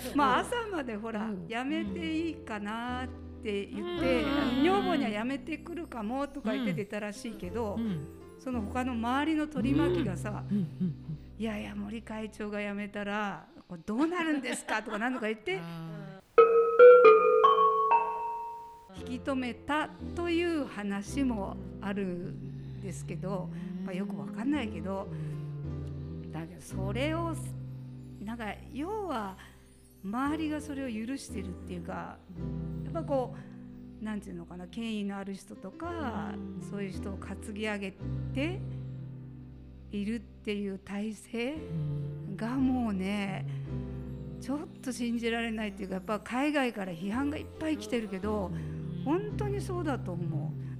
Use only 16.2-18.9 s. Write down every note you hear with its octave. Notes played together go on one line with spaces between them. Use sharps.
A#4
B4
A4
C#6
A#5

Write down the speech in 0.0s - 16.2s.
まあ朝までほらやめていいかなって言ってあの女房にはやめてくるかもとか言って出たらしいけどうん。その他の周りの取り巻きがさうん。うん。いやいや森会長が辞めたらこれどうなるんですかとか何とか言って あ